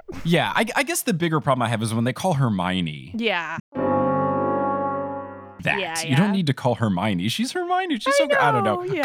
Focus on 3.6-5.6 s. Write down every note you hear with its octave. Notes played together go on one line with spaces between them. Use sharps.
G1 G2 C4 C#4